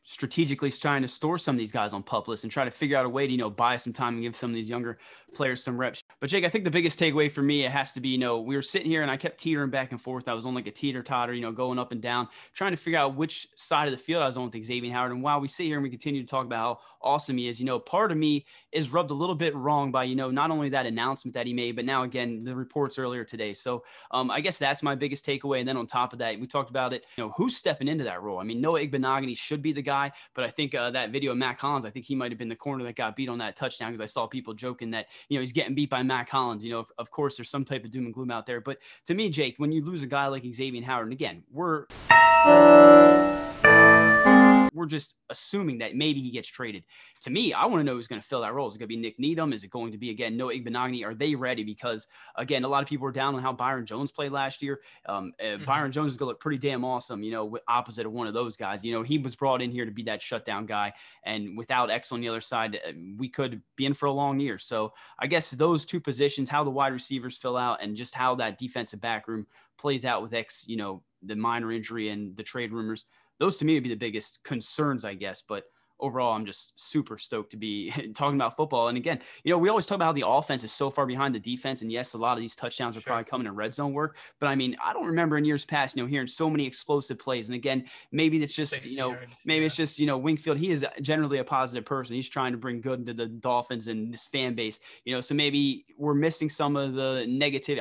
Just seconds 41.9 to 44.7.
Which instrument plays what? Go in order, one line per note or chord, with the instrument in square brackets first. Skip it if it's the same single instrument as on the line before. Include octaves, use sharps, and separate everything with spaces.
[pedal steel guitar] E5 A#5
[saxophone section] E3 F#3 D4
[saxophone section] A2 E3 A3 [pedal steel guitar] D5
[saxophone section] G#3 A#3 C4